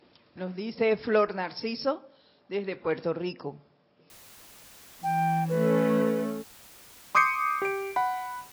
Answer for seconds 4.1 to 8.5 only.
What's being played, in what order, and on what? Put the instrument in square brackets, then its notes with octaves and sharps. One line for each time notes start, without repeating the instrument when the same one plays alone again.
[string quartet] E3 [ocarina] G5
[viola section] A3 C#4 [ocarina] B4
[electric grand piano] C6 D6 D#6 G6 C7 C#7
G4 D7
F#5 B5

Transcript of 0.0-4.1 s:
Nos dice Flor Narciso desde Puerto Rico.